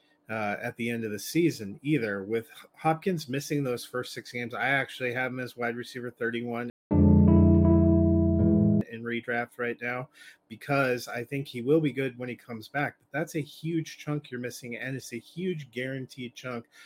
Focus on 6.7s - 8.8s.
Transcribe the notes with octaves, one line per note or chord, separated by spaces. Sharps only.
F2 D3 F3 G#3 D4
E4
E4
A2 E3 G#3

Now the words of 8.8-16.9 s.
in redraft right now because I think he will be good when he comes back. But that's a huge chunk you're missing, and it's a huge guaranteed chunk